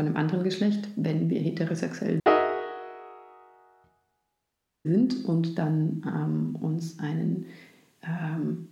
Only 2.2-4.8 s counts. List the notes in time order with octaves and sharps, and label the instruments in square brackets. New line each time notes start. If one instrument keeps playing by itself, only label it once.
[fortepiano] F#4 G#4 A#4 D#5 E5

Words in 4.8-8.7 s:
sind und dann ähm, uns einen ähm,